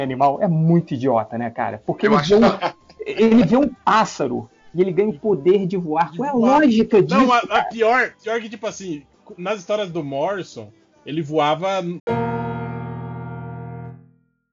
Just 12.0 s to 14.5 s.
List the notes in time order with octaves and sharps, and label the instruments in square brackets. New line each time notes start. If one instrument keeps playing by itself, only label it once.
[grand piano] E1 A#3 A#4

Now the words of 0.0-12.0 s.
animal é muito idiota, né, cara? Porque ele acho vê, um, ele vê um pássaro e ele ganha o poder de voar. Qual é a voar. lógica disso? Não, a, a pior, pior que, tipo assim, nas histórias do Morrison, ele voava